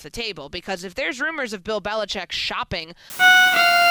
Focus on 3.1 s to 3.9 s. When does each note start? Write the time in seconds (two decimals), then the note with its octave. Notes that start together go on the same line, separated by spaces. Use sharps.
3.20 F#5
3.56 F5